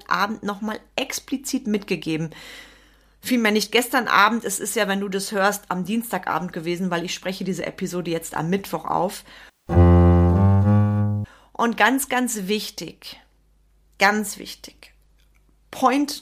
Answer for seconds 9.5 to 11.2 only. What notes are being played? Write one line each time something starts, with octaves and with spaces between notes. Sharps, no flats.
F2
G2
G#2